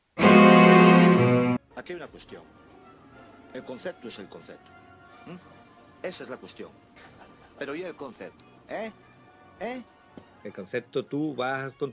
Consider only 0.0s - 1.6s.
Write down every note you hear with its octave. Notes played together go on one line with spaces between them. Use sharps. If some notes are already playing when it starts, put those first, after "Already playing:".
F3 G3 G#3 B3 F#4 C5
B2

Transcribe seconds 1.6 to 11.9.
Aquí hay una cuestión. El concepto es el concepto. ¿Mm? Esa es la cuestión. Pero ¿y el concepto? ¿Eh? ¿Eh? El concepto, tú vas con